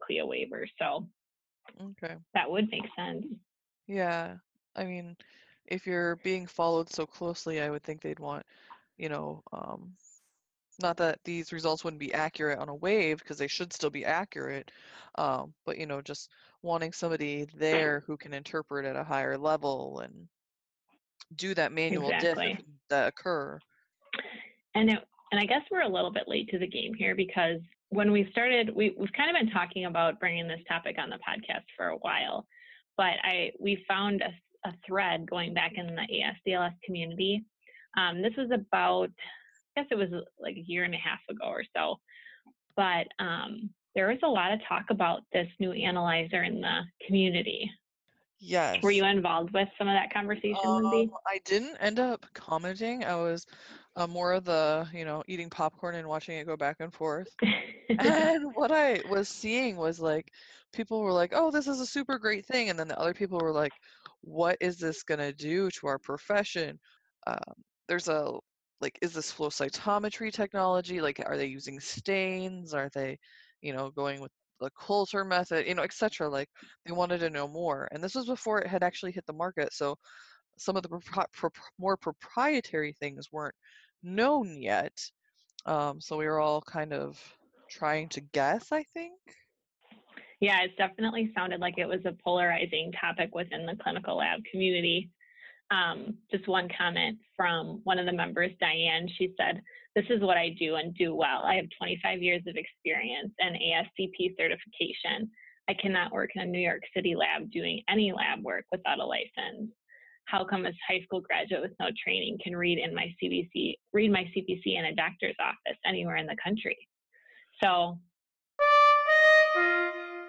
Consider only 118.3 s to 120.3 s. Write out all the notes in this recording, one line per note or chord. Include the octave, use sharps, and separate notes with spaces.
D5
D#5
F4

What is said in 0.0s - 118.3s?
CLIA waiver. So okay. that would make sense. Yeah. I mean, if you're being followed so closely, I would think they'd want, you know, um, not that these results wouldn't be accurate on a waived because they should still be accurate, um, but you know, just wanting somebody there who can interpret at a higher level and do that manual exactly. diff that occur. And it, and I guess we're a little bit late to the game here because when we started, we, we've kind of been talking about bringing this topic on the podcast for a while, but I we found a, a thread going back in the ASCLS community. Um, this was about, guess it was like a year and a half ago or so, but um, there was a lot of talk about this new analyzer in the community. Yes. Were you involved with some of that conversation, um, Lindsay? I didn't end up commenting. I was uh, more of the, you know, eating popcorn and watching it go back and forth. and what I was seeing was like, people were like, oh, this is a super great thing. And then the other people were like, what is this going to do to our profession? Um, there's a, like, is this flow cytometry technology? Like, are they using stains? Are they, you know, going with the Coulter method, you know, etc. Like they wanted to know more, and this was before it had actually hit the market. So some of the more proprietary things weren't known yet. Um, so we were all kind of trying to guess, I think. Yeah, it definitely sounded like it was a polarizing topic within the clinical lab community. Um, just one comment from one of the members, Diane. She said, This is what I do and do well. I have 25 years of experience and ASCP certification. I cannot work in a New York City lab doing any lab work without a license. How come a high school graduate with no training can read in my CBC, read my CBC in a doctor's office anywhere in the country? So